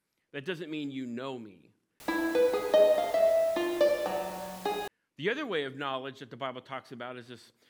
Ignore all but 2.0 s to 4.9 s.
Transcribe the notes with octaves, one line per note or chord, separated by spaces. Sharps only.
E4
B4
G#4
D#5
F5
E5
F4
D5
F#3
G#4